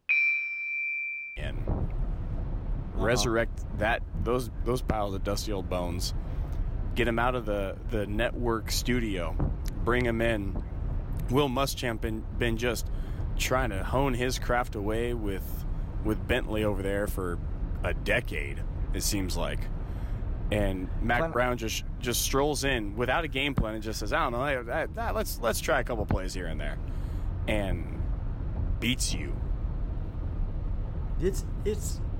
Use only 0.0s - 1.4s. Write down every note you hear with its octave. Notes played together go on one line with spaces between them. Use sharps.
D7 D#7